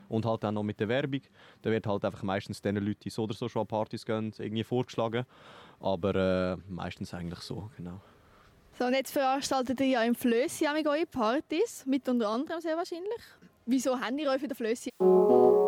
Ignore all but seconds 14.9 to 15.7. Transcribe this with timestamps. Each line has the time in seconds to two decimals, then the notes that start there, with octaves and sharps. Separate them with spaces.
15.00 F#3 G#3
15.15 A3
15.28 B2 G#3
15.43 F#3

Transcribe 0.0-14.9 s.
Und halt dann noch mit der Werbung. Da wird halt einfach meistens den Leuten, die so oder so schon an Partys gehen, irgendwie vorgeschlagen. Aber äh, meistens eigentlich so, genau. So, und jetzt veranstaltet ihr ja im Flössi eure Partys, mit unter anderem sehr wahrscheinlich. Wieso habt ihr euch für den Flössi